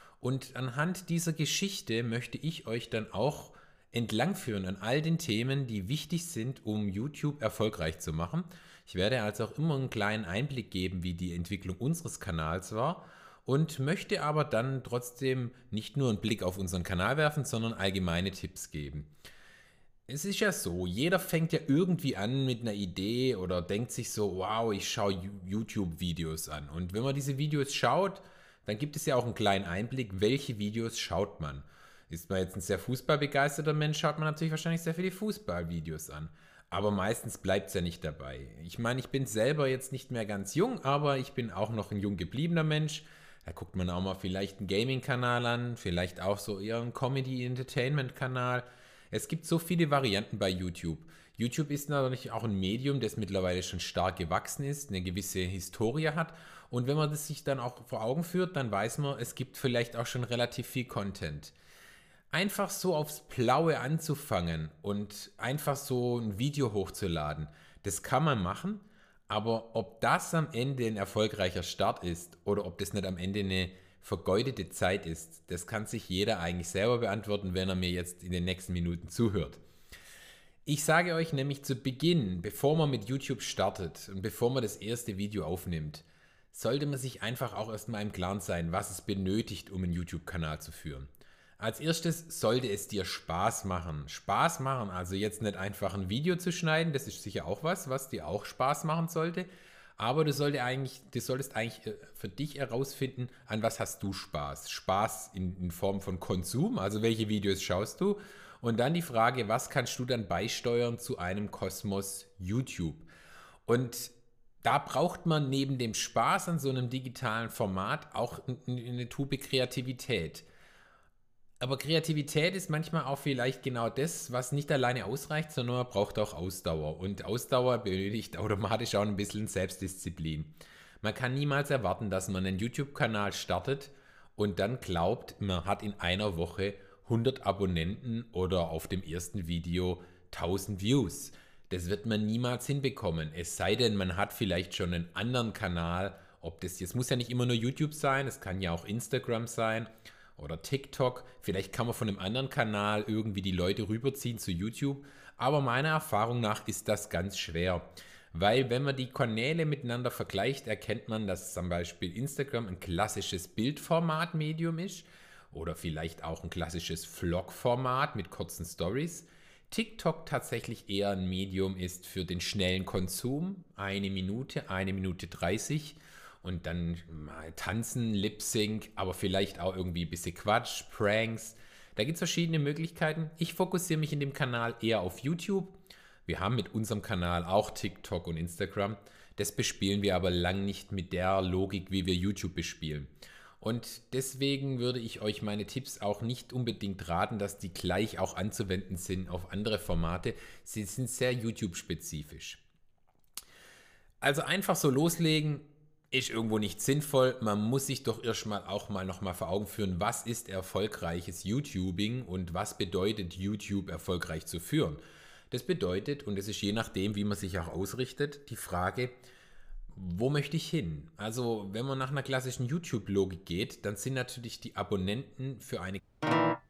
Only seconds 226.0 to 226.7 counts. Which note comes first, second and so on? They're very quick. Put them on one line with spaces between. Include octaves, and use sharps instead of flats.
D#3 A#2 E3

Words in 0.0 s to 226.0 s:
Und anhand dieser Geschichte möchte ich euch dann auch entlangführen an all den Themen, die wichtig sind, um YouTube erfolgreich zu machen. Ich werde also auch immer einen kleinen Einblick geben, wie die Entwicklung unseres Kanals war und möchte aber dann trotzdem nicht nur einen Blick auf unseren Kanal werfen, sondern allgemeine Tipps geben. Es ist ja so, jeder fängt ja irgendwie an mit einer Idee oder denkt sich so, wow, ich schaue YouTube-Videos an. Und wenn man diese Videos schaut, dann gibt es ja auch einen kleinen Einblick, welche Videos schaut man. Ist man jetzt ein sehr fußballbegeisterter Mensch, schaut man natürlich wahrscheinlich sehr viele Fußballvideos an. Aber meistens bleibt es ja nicht dabei. Ich meine, ich bin selber jetzt nicht mehr ganz jung, aber ich bin auch noch ein jung gebliebener Mensch. Da guckt man auch mal vielleicht einen Gaming-Kanal an, vielleicht auch so eher einen Comedy-Entertainment-Kanal. Es gibt so viele Varianten bei YouTube. YouTube ist natürlich auch ein Medium, das mittlerweile schon stark gewachsen ist, eine gewisse Historie hat. Und wenn man das sich dann auch vor Augen führt, dann weiß man, es gibt vielleicht auch schon relativ viel Content. Einfach so aufs Blaue anzufangen und einfach so ein Video hochzuladen, das kann man machen. Aber ob das am Ende ein erfolgreicher Start ist oder ob das nicht am Ende eine vergeudete Zeit ist, das kann sich jeder eigentlich selber beantworten, wenn er mir jetzt in den nächsten Minuten zuhört. Ich sage euch nämlich zu Beginn, bevor man mit YouTube startet und bevor man das erste Video aufnimmt, sollte man sich einfach auch erstmal im Klaren sein, was es benötigt, um einen YouTube-Kanal zu führen. Als erstes sollte es dir Spaß machen. Spaß machen, also jetzt nicht einfach ein Video zu schneiden, das ist sicher auch was, was dir auch Spaß machen sollte, aber du, sollte eigentlich, du solltest eigentlich äh, für dich herausfinden, an was hast du Spaß. Spaß in, in Form von Konsum, also welche Videos schaust du. Und dann die Frage, was kannst du dann beisteuern zu einem Kosmos YouTube? Und da braucht man neben dem Spaß an so einem digitalen Format auch eine Tube Kreativität. Aber Kreativität ist manchmal auch vielleicht genau das, was nicht alleine ausreicht, sondern man braucht auch Ausdauer. Und Ausdauer benötigt automatisch auch ein bisschen Selbstdisziplin. Man kann niemals erwarten, dass man einen YouTube-Kanal startet und dann glaubt, man hat in einer Woche 100 Abonnenten oder auf dem ersten Video 1000 Views. Das wird man niemals hinbekommen. Es sei denn, man hat vielleicht schon einen anderen Kanal. Ob das jetzt muss ja nicht immer nur YouTube sein, es kann ja auch Instagram sein oder TikTok. Vielleicht kann man von einem anderen Kanal irgendwie die Leute rüberziehen zu YouTube. Aber meiner Erfahrung nach ist das ganz schwer. Weil wenn man die Kanäle miteinander vergleicht, erkennt man, dass zum Beispiel Instagram ein klassisches Bildformat-Medium ist oder vielleicht auch ein klassisches Vlog-Format mit kurzen Stories. TikTok tatsächlich eher ein Medium ist für den schnellen Konsum, eine Minute, eine Minute 30 und dann mal tanzen, Lip Sync, aber vielleicht auch irgendwie ein bisschen Quatsch, Pranks. Da gibt es verschiedene Möglichkeiten. Ich fokussiere mich in dem Kanal eher auf YouTube. Wir haben mit unserem Kanal auch TikTok und Instagram. Das bespielen wir aber lang nicht mit der Logik, wie wir YouTube bespielen. Und deswegen würde ich euch meine Tipps auch nicht unbedingt raten, dass die gleich auch anzuwenden sind auf andere Formate. Sie sind sehr YouTube-spezifisch. Also einfach so loslegen, ist irgendwo nicht sinnvoll. Man muss sich doch erstmal auch mal nochmal vor Augen führen, was ist erfolgreiches YouTubing und was bedeutet YouTube erfolgreich zu führen. Das bedeutet, und es ist je nachdem, wie man sich auch ausrichtet, die Frage, wo möchte ich hin? Also, wenn man nach einer klassischen YouTube-Logik geht, dann sind natürlich die Abonnenten für eine